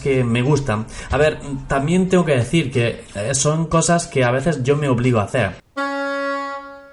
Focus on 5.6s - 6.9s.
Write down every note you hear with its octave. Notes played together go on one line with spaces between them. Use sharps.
C#4